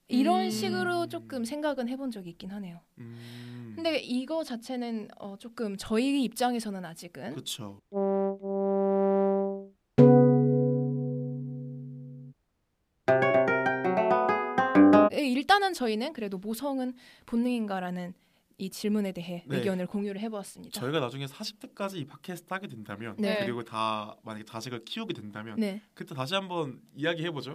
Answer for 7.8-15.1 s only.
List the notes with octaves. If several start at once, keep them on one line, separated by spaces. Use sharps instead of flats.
G3
G3
C#3 B3 B4
C3
C#5
C3
A#4
G5
F#3
A3
B3
G#4
C4
G2
G#3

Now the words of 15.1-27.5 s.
예, 일단은 저희는 그래도 모성은 본능인가라는 이 질문에 대해 네. 의견을 공유를 해보았습니다. 저희가 나중에 40대까지 이 팟캐스트 하게 된다면 네. 그리고 다 만약에 자식을 키우게 된다면 네, 그때 다시 한번 이야기해 보죠.